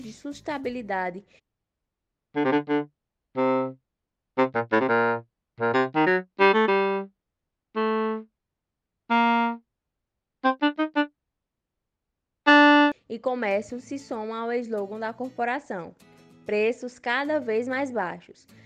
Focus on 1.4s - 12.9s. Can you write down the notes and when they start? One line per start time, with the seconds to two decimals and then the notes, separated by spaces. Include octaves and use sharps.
2.36 D3
2.45 C3
2.52 D3
2.69 D3
3.37 C3
4.38 C3
4.55 A#2
4.72 A2
4.81 C3
4.89 A#2
5.61 A#2
5.74 C3
5.95 D#3
6.06 F#3
6.40 G3
6.54 A3
6.68 G3
7.76 A3
9.10 A#3
10.44 C4
10.62 D4
10.78 D#4
10.96 D4
12.47 D4